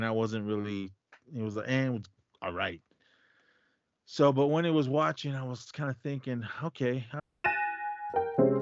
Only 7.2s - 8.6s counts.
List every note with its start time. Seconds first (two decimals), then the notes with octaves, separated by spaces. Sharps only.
7.44 G#5 F#6 A6 A#6 D#7 E7
8.14 A#4 G5
8.38 C3 G#3 C4 C#4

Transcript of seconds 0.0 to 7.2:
I wasn't really. It was and it was all right. So, but when it was watching, I was kind of thinking, okay, all